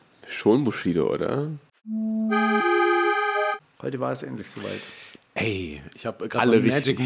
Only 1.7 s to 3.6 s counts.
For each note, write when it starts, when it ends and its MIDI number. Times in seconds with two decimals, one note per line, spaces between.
1.86 2.60 57
2.31 3.53 68
2.31 3.53 79
2.62 3.08 65
3.36 3.49 75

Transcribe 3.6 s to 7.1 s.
Heute war es endlich soweit. Ey, ich habe gerade so einen Magic richtig.